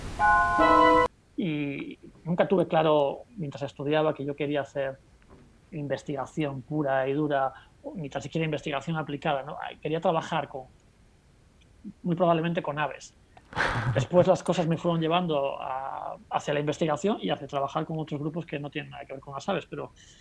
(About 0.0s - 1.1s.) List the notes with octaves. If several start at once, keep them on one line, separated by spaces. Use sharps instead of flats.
F5 G#5 C6 F#6
D#4 B4 E5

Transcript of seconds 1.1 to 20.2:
y nunca tuve claro, mientras estudiaba, que yo quería hacer investigación pura y dura, ni tan siquiera investigación aplicada. ¿no? Quería trabajar con, muy probablemente con aves. Después las cosas me fueron llevando hacia la investigación y hacia trabajar con otros grupos que no tienen nada que ver con las aves, pero,